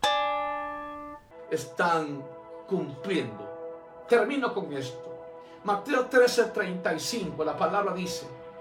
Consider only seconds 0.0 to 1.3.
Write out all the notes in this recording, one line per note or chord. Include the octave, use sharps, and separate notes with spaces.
D4 G#5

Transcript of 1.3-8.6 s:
están cumpliendo. Termino con esto. Mateo 13:35, la palabra dice,